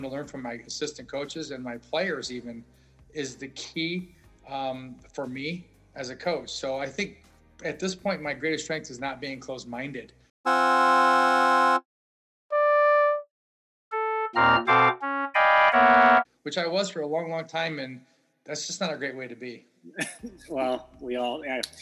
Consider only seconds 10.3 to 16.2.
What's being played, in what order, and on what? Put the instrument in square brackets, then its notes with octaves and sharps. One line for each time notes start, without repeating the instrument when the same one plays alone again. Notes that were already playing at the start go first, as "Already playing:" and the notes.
[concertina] C4 F4 F#5 G#5 E6
[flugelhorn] D5
[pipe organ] A4
D#2 A#2 A#3 C4 A#5 F6
B2 C4 A4 C5 F5 D6
C#4
D5 D#5 F5 G5 G#5 B5
A#3 B3 A#4 C#5 E5 F#5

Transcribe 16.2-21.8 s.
which I was for a long, long time. And that's just not a great way to be. well, we all, I,